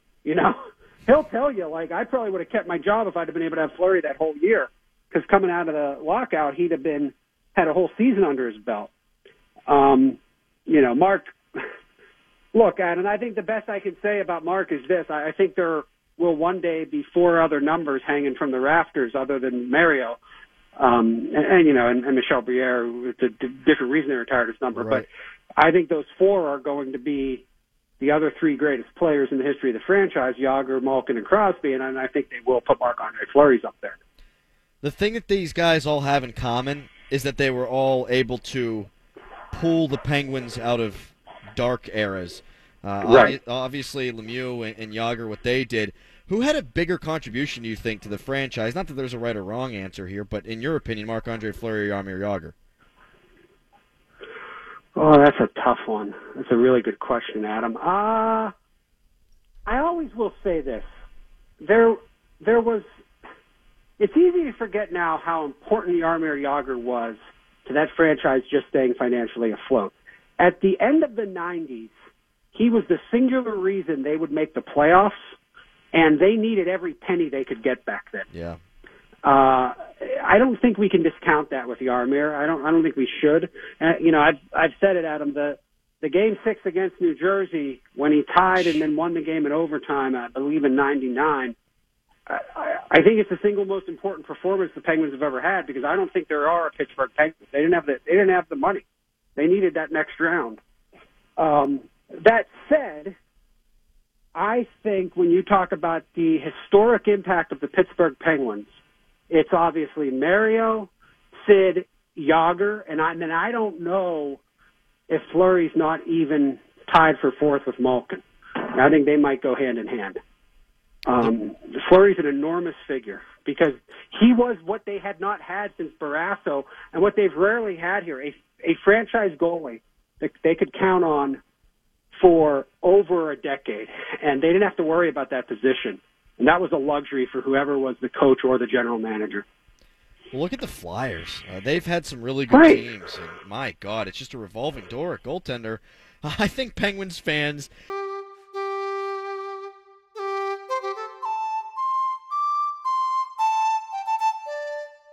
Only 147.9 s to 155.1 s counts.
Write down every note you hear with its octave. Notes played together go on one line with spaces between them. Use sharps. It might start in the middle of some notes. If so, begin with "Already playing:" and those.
Already playing: G4
G4
A4
G4
C5
G4
A4
C6
A5
C6
D6
C6
A5
G5
A5
A5
D5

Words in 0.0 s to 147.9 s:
You know, he'll tell you like I probably would have kept my job if I'd have been able to have Fleury that whole year because coming out of the lockout, he'd have been had a whole season under his belt. Um, you know, Mark. Look, and I think the best I can say about Mark is this: I, I think there will one day be four other numbers hanging from the rafters other than Mario. Um, and, and you know, and, and Michel Briere, it's a d- different reason they retired his number, right. but I think those four are going to be the other three greatest players in the history of the franchise: Jagr, Malkin, and Crosby, and I think they will put Marc Andre Fleury's up there. The thing that these guys all have in common is that they were all able to pull the Penguins out of dark eras. Uh, right. Obviously, Lemieux and, and Jagr, what they did. Who had a bigger contribution, you think, to the franchise? Not that there's a right or wrong answer here, but in your opinion, Marc Andre Fleury or Jaromir Jagr? Oh, that's a tough one. That's a really good question, Adam. Uh, I always will say this. There, there was. It's easy to forget now how important Jaromir Jagr was to that franchise just staying financially afloat. At the end of the 90s, he was the singular reason they would make the playoffs and they needed every penny they could get back then. Yeah. Uh, I don't think we can discount that with Jaromir. I don't. I don't think we should. Uh, you know, I've I've said it, Adam. The the game six against New Jersey when he tied and then won the game in overtime, I believe in '99. I, I think it's the single most important performance the Penguins have ever had because I don't think there are a Pittsburgh Penguins. They didn't have the they didn't have the money. They needed that next round. Um, that said, I think when you talk about the historic impact of the Pittsburgh Penguins, it's obviously Mario, Sid, Jagr, and I, and I don't know if Fleury's not even tied for fourth with Malkin. I think they might go hand in hand. Um, Fleury's an enormous figure because he was what they had not had since Barrasso and what they've rarely had here, a, a franchise goalie that they could count on for over a decade, and they didn't have to worry about that position. And that was a luxury for whoever was the coach or the general manager. Well, look at the Flyers. Uh, they've had some really good right. teams. And my God, it's just a revolving door at goaltender. I think Penguins fans,